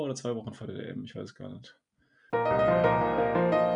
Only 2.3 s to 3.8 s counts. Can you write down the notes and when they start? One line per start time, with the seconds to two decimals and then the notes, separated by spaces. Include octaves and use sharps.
2.33 A#2 A#4
2.45 D#5
2.50 C2
2.59 D#5
2.68 F3 C5
2.84 A#2 A#4
3.01 A#2
3.18 A#3
3.35 F3 C5
3.52 F3 D#5